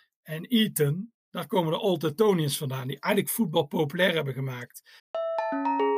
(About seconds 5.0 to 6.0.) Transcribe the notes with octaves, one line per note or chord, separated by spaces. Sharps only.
E5
A5
C#4
A#5
G#4